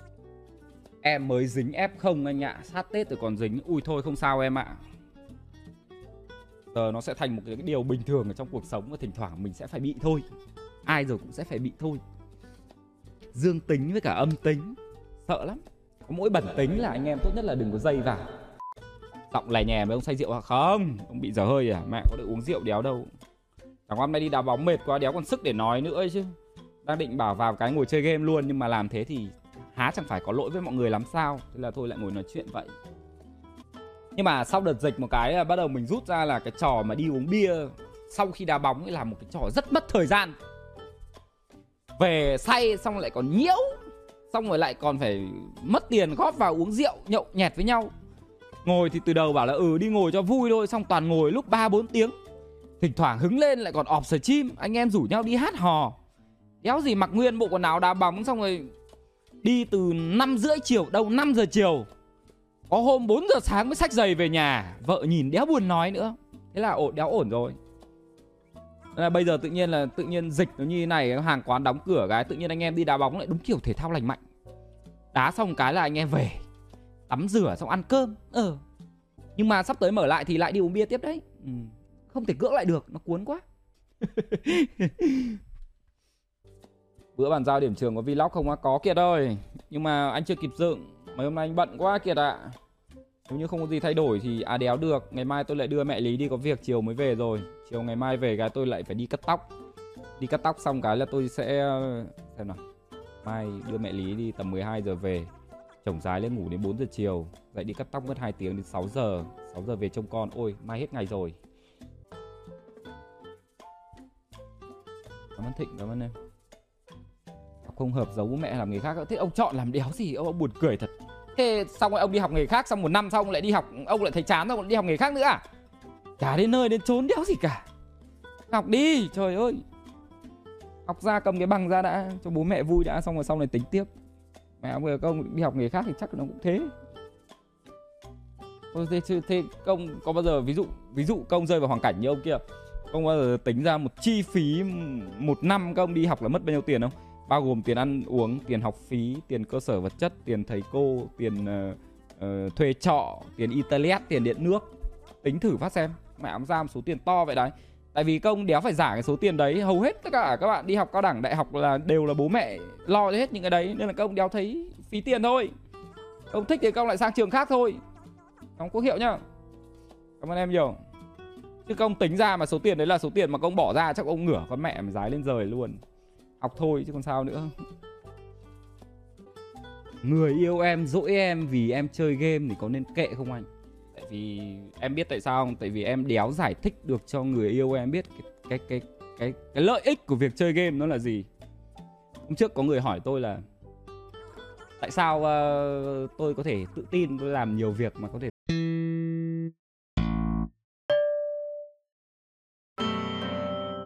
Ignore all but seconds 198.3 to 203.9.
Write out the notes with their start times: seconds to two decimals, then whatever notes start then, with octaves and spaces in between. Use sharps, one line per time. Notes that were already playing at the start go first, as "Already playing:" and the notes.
198.49 E3
199.97 A1
200.90 D5
202.78 F#2 B2 G3 A3 E6 G7
203.21 G2 C3 C4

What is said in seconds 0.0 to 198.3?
Em mới dính F0 anh ạ. Sát Tết rồi còn dính. Ui thôi, không sao em ạ. Giờ nó sẽ thành một cái điều bình thường ở trong cuộc sống Và thỉnh thoảng mình sẽ phải bị thôi. Ai rồi cũng sẽ phải bị thôi. Dương tính với cả âm tính. Sợ lắm. Có mỗi bẩn tính là anh em tốt nhất là đừng có dây vào. Giọng lè nhè với ông say rượu hả? Không, Ông bị dở hơi à? Mẹ có được uống rượu đéo đâu. Chẳng hôm nay đi đá bóng mệt quá, đéo còn sức để nói nữa chứ. Đang định bảo vào cái ngồi chơi game luôn, Nhưng mà làm thế thì há chẳng phải có lỗi với mọi người lắm sao? Thế là thôi lại ngồi nói chuyện vậy. Nhưng mà sau đợt dịch một cái là bắt đầu mình rút ra là cái trò mà đi uống bia Sau khi đá bóng ấy là một cái trò rất mất thời gian. Về say xong lại còn nhiễu, Xong rồi lại còn phải mất tiền góp vào uống rượu nhậu nhẹt với nhau. Ngồi thì từ đầu bảo là ừ đi ngồi cho vui thôi, Xong toàn ngồi lúc 3-4 tiếng. Thỉnh thoảng hứng lên lại còn ọp chim Anh em rủ nhau đi hát hò. Đéo gì mặc nguyên bộ quần áo đá bóng Xong rồi đi từ 5 rưỡi chiều Đâu 5 giờ chiều. Có hôm 4 giờ sáng mới xách giày về nhà, Vợ nhìn đéo buồn nói nữa. Thế là ổn đéo ổn rồi. Là bây giờ tự nhiên là, tự nhiên dịch nó như thế này, hàng quán đóng cửa cái, tự nhiên anh em đi đá bóng lại đúng kiểu thể thao lành mạnh. Đá xong cái là anh em về tắm rửa xong ăn cơm. Ờ. Nhưng mà sắp tới mở lại thì lại đi uống bia tiếp đấy. Ừ. không thể cưỡng lại được, nó cuốn quá. Bữa bàn giao điểm trường có vlog không á có kiệt ơi. Nhưng mà anh chưa kịp dựng. Mấy hôm nay anh bận quá, kiệt ạ. À. nếu như không có gì thay đổi thì à đéo được. Ngày mai tôi lại đưa mẹ lý đi có việc, chiều mới về rồi. Chiều ngày mai về cái tôi lại phải đi cắt tóc. Đi cắt tóc xong cái là tôi sẽ, xem nào. Mai đưa mẹ lý đi tầm 12 giờ về chồng dài lên ngủ đến 4 giờ chiều dậy đi cắt tóc mất 2 tiếng đến 6 giờ. 6 giờ về trông con ôi mai hết ngày rồi. Cảm ơn thịnh cảm ơn em. Không hợp giấu bố mẹ làm nghề khác thế ông chọn làm đéo gì? Ông, ông buồn cười thật. Thế xong rồi ông đi học nghề khác xong một năm xong lại đi học ông lại thấy chán rồi đi học nghề khác nữa à? Chả đến nơi đến trốn đéo gì cả. Học đi trời ơi. Học ra cầm cái bằng ra đã cho bố mẹ vui đã xong rồi sau này tính tiếp mẹ ông bây giờ công đi học nghề khác thì chắc nó cũng thế. Thế, thế công có bao giờ ví dụ ví dụ công rơi vào hoàn cảnh như ông kia công bao giờ tính ra một chi phí một năm công đi học là mất bao nhiêu tiền không? Bao gồm tiền ăn uống tiền học phí tiền cơ sở vật chất tiền thầy cô tiền uh, uh, thuê trọ tiền internet tiền điện nước. Tính thử phát xem. Mẹ ông ra một số tiền to vậy đấy tại vì công đéo phải giả cái số tiền đấy, hầu hết tất cả các bạn đi học cao đẳng đại học là đều là bố mẹ lo cho hết những cái đấy, nên là công đéo thấy phí tiền thôi. Ông thích thì công lại sang trường khác thôi. Không quốc hiệu nhá. Cảm ơn em nhiều. Chứ công tính ra mà số tiền đấy là số tiền mà công bỏ ra, chắc ông ngửa con mẹ mà dái lên rời luôn. Học thôi chứ còn sao nữa. Người yêu em, dỗi em vì em chơi game thì có nên kệ không anh? Vì em biết tại sao không? Tại vì em đéo giải thích được cho người yêu em biết cái cái cái cái, cái lợi ích của việc chơi game nó là gì. Hôm trước có người hỏi tôi là tại sao uh, tôi có thể tự tin tôi làm nhiều việc mà có thể